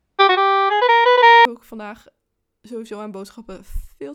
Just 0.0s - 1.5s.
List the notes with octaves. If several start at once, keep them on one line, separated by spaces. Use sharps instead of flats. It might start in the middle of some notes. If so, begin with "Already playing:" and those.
G4
F#4
G4
G#4
B4
A#4
B4
B4
A#4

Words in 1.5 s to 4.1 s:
ook vandaag sowieso aan boodschappen veel